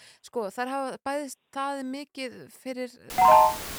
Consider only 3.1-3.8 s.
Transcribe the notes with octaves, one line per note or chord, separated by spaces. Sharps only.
D#5 F#5 A5 A#5 C6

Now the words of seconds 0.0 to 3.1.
Sko, þar hafa bæðist staðið mikið fyrir,